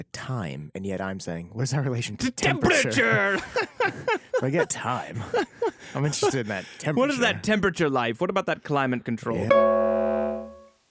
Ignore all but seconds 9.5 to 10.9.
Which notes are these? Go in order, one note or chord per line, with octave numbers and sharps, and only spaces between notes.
D2 C#5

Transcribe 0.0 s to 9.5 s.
time?" and yet I'm saying, "What is our relation to temperature?" Temperature. Forget time. I'm interested in that temperature. what is that temperature life? What about that climate control Yeah.